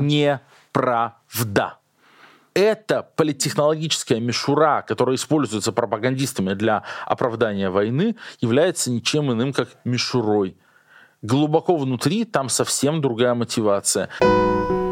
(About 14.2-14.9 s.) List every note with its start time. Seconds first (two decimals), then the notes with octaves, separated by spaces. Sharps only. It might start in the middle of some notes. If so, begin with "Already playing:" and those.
14.22 G#2 F#3 B4
14.70 F#3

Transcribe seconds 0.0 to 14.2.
неправда. Это политтехнологическая мишура, которая используется пропагандистами для оправдания войны, является ничем иным, как мишурой. Глубоко внутри там совсем другая мотивация.